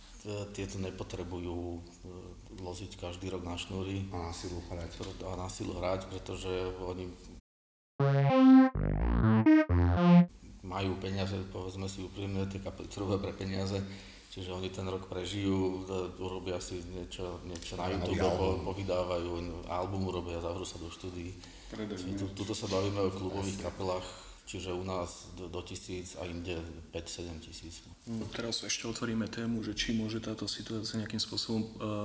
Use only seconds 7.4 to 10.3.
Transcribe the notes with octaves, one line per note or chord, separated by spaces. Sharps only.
C#3
C4
G1
A#1
A2
D#4
F2
F3